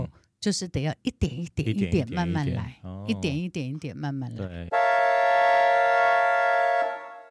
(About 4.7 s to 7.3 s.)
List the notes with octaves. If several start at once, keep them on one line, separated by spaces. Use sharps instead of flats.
A#4 C#5 E5 F5 A5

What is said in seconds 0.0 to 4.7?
嗯就是得要一点一点一点慢慢来，一点一点一点慢慢来。